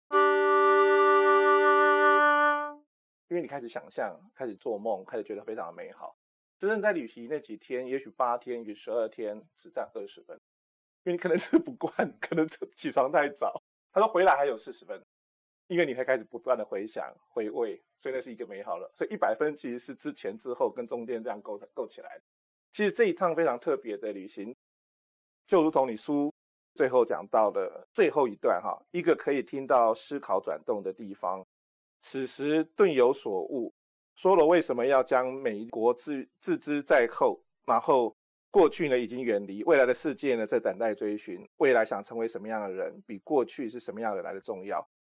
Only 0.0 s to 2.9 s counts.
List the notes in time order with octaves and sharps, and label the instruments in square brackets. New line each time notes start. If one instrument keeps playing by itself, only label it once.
[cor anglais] D4 [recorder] G4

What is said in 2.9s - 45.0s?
因为你开始想象，开始做梦，开始觉得非常的美好。真正在旅行那几天，也许八天，也许十二天，只占二十分，因为你可能吃不惯，可能起床太早。他说回来还有四十分。因为你会开始不断的回想、回味，所以那是一个美好了。所以一百分其实是之前、之后跟中间这样构成构起来。其实这一趟非常特别的旅行，就如同你书最后讲到的最后一段哈，一个可以听到思考转动的地方。此时顿有所悟，说了为什么要将美国置置之在后，然后过去呢已经远离，未来的世界呢在等待追寻，未来想成为什么样的人，比过去是什么样的来的重要。